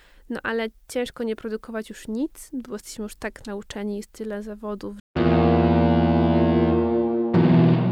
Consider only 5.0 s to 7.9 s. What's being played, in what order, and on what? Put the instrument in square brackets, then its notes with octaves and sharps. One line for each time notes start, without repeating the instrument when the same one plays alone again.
[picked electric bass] E2 [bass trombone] A#2
[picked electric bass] B2 E3 F#3